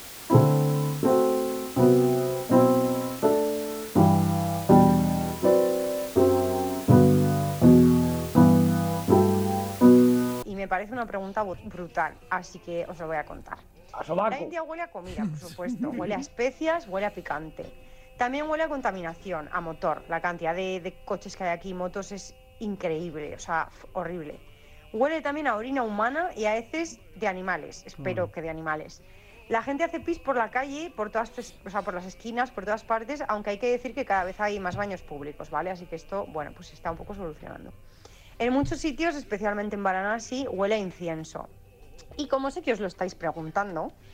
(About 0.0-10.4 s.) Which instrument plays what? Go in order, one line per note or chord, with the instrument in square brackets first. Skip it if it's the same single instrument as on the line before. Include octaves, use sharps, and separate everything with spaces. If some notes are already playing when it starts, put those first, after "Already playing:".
[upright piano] D3 A3 C4 E4
A3 C4 F#4
C3 F#3 B3 F#4
B2 F#3 C4 E4
A3 D4 A4 E5
G2 E3 G3
E2 B2 G3 D4 G4
F#3 C4 E4 B4 D5
F#2 F#3 C4 G4
G2 D3 F#3 B3
E2 B2 F#3
G2 E3 B3
G2 F#3 A3 E4 G4
B2 F#3 B3